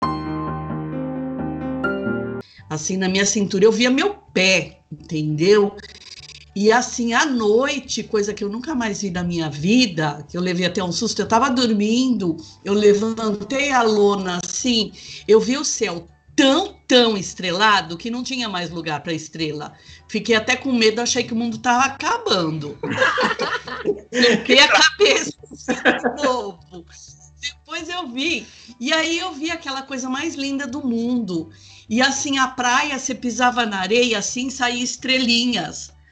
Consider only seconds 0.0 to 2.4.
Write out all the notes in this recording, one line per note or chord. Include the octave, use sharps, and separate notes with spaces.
D#2 C6
D#3
D#2
D#2
C4
C4
D#2
C4
G3 F6
A#2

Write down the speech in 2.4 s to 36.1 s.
assim, na minha cintura, eu via meu pé, entendeu? E assim, à noite, coisa que eu nunca mais vi na minha vida, que eu levei até um susto, eu estava dormindo, eu levantei a lona assim, eu vi o céu tão, tão estrelado que não tinha mais lugar para estrela. Fiquei até com medo, achei que o mundo estava acabando. Fiquei a cabeça de novo. Depois eu vi, e aí eu vi aquela coisa mais linda do mundo. E assim, a praia, você pisava na areia, assim, saía estrelinhas,